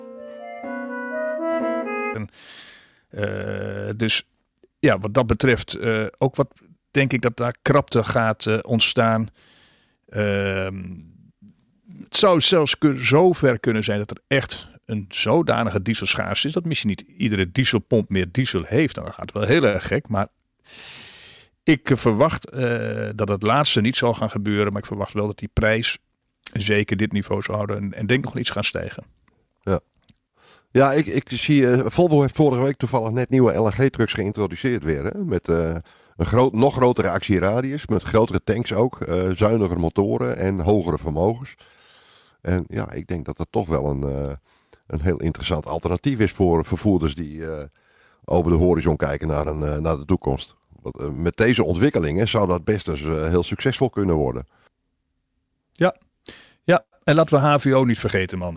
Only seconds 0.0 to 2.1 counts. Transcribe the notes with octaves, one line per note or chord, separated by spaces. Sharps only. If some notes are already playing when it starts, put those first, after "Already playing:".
Already playing: A#3 C4
D5
F5
B3 C#4 B4
B4
D#5
E4
B3
A#3 C4 E4
G#4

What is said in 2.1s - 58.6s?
En, dus ja, wat dat betreft, eh, ook wat denk ik dat daar krapte gaat eh, ontstaan. Ehm, het zou zelfs kun- zo ver kunnen zijn dat er echt een zodanige dieselschaarste is dat misschien niet iedere dieselpomp meer diesel heeft. Nou, dat gaat wel heel erg gek, maar ik eh, verwacht eh, dat het laatste niet zal gaan gebeuren, maar ik verwacht wel dat die prijs zeker dit niveau zal houden en, en denk nog iets gaan stijgen. Ja, ik, ik zie. eh, Volvo heeft vorige week toevallig net nieuwe LNG-trucks geïntroduceerd weer. Hè? Met eh, een groot, nog grotere actieradius. Met grotere tanks ook. eh zuiniger motoren en hogere vermogens. En ja, ik denk dat dat toch wel een, een heel interessant alternatief is voor vervoerders die over de horizon kijken naar, een, naar de toekomst. Met deze ontwikkelingen zou dat best eens heel succesvol kunnen worden. Ja, en laten we HVO niet vergeten, man.